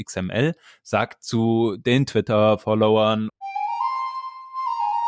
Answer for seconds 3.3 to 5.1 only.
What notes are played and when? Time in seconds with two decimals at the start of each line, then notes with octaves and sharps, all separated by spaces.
3.42 G5
3.55 G#5
3.67 A#5
3.80 C6
4.54 C6
4.66 A#5
4.80 G#5
4.92 A#5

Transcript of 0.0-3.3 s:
XML, sagt zu den Twitter-Followern